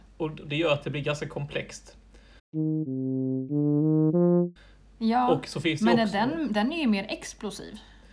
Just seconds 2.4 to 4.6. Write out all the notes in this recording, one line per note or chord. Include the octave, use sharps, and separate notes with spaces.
D#3
C3
D3
D#3
F3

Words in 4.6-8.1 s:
ja. Men också... den, den är ju mer explosiv.